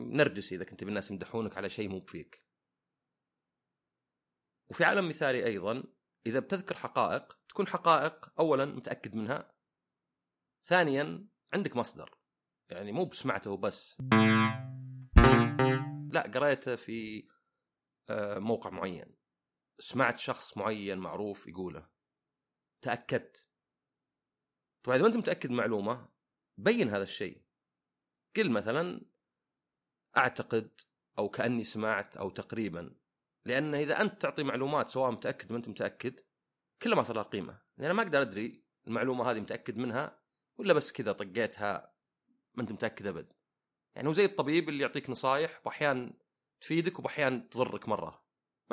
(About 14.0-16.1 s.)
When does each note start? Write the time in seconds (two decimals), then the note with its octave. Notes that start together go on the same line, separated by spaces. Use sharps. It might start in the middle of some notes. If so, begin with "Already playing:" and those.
Already playing: C3
14.12 A2
15.16 A#2 D3
15.24 C3
15.32 A#2
15.59 C3